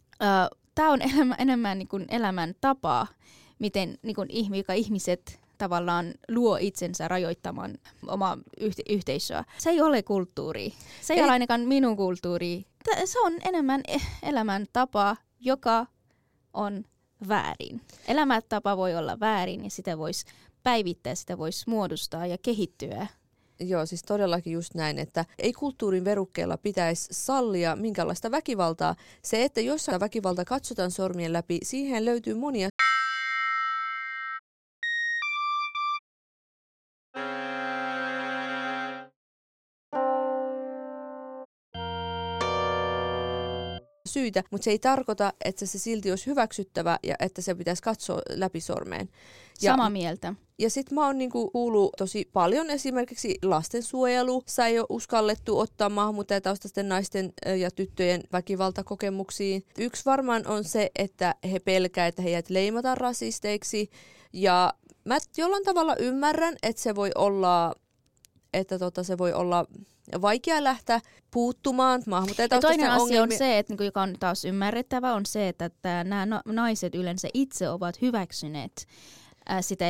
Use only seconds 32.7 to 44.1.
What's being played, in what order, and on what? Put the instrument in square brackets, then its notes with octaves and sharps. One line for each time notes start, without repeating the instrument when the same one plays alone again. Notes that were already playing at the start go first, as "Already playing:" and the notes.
[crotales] E6 G6 A#6 C7 C#7
[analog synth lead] A#6
D6
D6
[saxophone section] C#3 C4
[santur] C4 D4
[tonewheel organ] F2 F5 G6 [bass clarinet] A#4
[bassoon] B2 [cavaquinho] D5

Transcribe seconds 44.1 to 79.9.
syitä, mutta se ei tarkoita, että se silti olisi hyväksyttävä ja että se pitäisi katsoa läpi sormeen. Ja, Samaa mieltä. Ja sitten mä oon niinku kuullut tosi paljon esimerkiksi lastensuojelu. Sä ei ole uskallettu ottaa maahanmuuttajataustaisten naisten ja tyttöjen väkivaltakokemuksiin. Yksi varmaan on se, että he pelkää, että heidät leimataan rasisteiksi. Ja mä jollain tavalla ymmärrän, että se voi olla että tota, se voi olla vaikea lähteä puuttumaan maahanmuuttajataustaisten Toinen asia on se, että, niinku, joka on taas ymmärrettävä, on se, että, että nämä naiset yleensä itse ovat hyväksyneet sitä